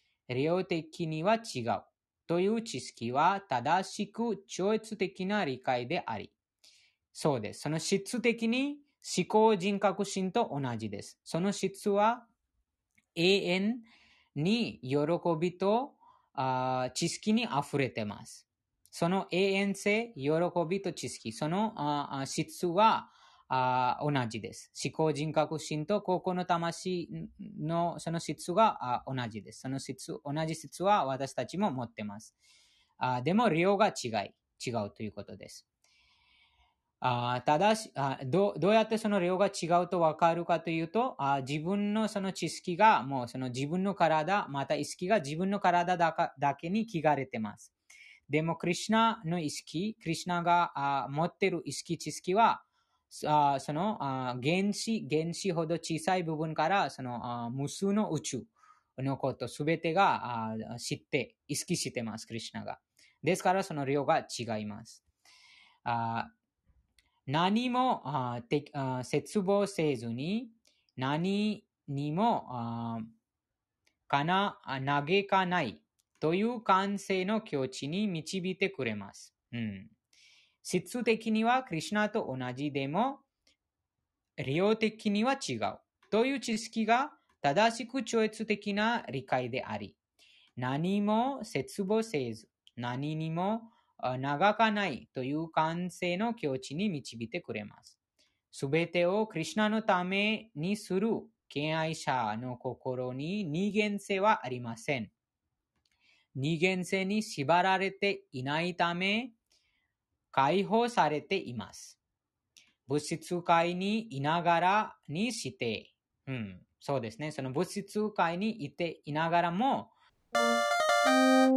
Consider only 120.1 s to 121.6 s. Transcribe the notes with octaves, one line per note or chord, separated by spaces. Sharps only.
A#3 D5 F5
F5
D#5
D5 F5
C4 D#5 G5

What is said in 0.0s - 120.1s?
量的には違う。という知識は正しく超越的な理解であり。そうです。その質的に思考人格心と同じです。その質は永遠に喜びと知識に溢れてます。その永遠性、喜びと知識、その質はあ同じです。思考人格心と高校の魂のその質があ同じです。その質、同じ質は私たちも持ってます。あでも量が違い、違うということです。あただしあどう、どうやってその量が違うとわかるかというとあ、自分のその知識がもうその自分の体、また意識が自分の体だかだけに汚れてます。でも、クリュナの意識、クリュナがあ持ってる意識、知識は、あそのあ原子、原子ほど小さい部分からそのあ無数の宇宙のことすべてがあ知って、意識してます、クリュナが。ですから、その量が違います。あ何もあてあ絶望せずに、何にもあかな、嘆かないという感性の境地に導いてくれます。うん、質的にはクリュナと同じでも、量的には違う。という知識が正しく超越的な理解であり、何も絶望せず、何にも長かないという感性の境地に導いてくれます。すべてをクリュナのためにする敬愛者の心に二元性はありません。二元性に縛られていないため、解放されています。物質界にいながらにして、うん、そうですね。その物質界にいていながらも、